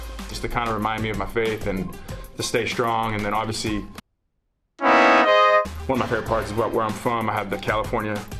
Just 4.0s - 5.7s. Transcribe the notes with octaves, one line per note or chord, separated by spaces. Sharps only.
A#3 B3 C#4 D#4 E4
G#4 C5 D#5